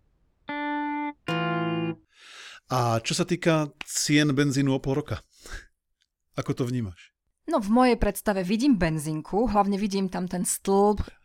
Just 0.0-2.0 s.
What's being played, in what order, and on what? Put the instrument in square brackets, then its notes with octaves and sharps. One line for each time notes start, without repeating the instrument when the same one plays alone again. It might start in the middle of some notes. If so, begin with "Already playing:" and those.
[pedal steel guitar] D4
[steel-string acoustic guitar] A2 E3 [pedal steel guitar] F4